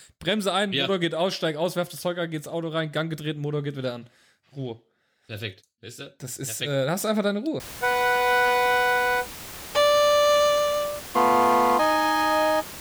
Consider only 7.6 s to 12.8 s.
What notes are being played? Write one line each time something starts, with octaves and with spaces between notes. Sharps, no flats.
B4 F#5
D5
A3 B3 F4 C6
D#4 D#5 G#5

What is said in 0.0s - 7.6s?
bremse ein, Ja. Motor geht aus, steig aus, werf das Zeug an, geht's Auto rein, Gang gedreht, Motor geht wieder an. Ruhe. Perfekt. Weißt du? Das ist, Perfekt. äh, da hast du einfach deine Ruhe.